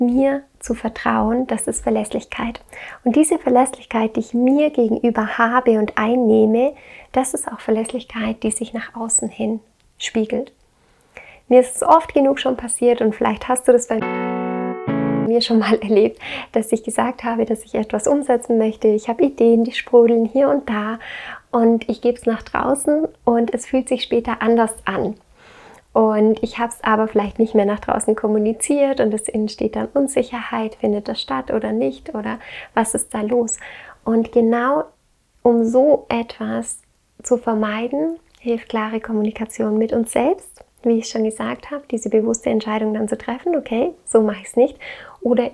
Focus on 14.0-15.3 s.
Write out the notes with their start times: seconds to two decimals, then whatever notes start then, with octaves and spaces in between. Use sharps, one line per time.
14.01 F#3 B3 F#4 A4
14.88 C#3 E3 A3 C#4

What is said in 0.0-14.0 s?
mir zu vertrauen, das ist Verlässlichkeit. Und diese Verlässlichkeit, die ich mir gegenüber habe und einnehme, das ist auch Verlässlichkeit, die sich nach außen hin spiegelt. Mir ist es oft genug schon passiert und vielleicht hast du das bei